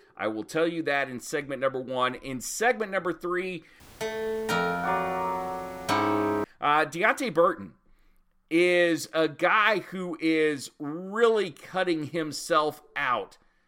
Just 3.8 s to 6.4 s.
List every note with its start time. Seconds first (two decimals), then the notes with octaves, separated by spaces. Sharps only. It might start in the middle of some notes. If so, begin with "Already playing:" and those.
4.01 A3
4.49 F2 A#4 G5 A#5
4.83 F#3 D5 F#5
5.89 G#2 C#4 D#4 E4 G4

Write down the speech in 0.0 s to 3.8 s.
I will tell you that in segment number one. In segment number three,